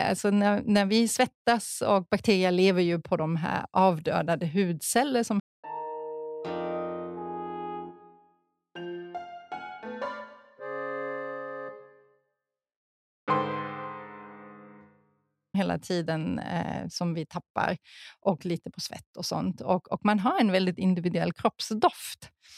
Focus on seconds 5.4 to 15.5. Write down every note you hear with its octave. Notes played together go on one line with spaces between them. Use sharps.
D#3 A5 A#5
F2 D#4 D5 D#5
G#4
F3 G6 F7
F5
F#5 G#5 F6
A3 B3
C#5 D5 B5 C6 F6
C#3 G#4 C5 D5
G#2 D3 B4 C5 G5 C6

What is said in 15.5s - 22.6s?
hela tiden eh, som vi tappar, och lite på svett och sånt. Och och man har en väldigt individuell kroppsdoft.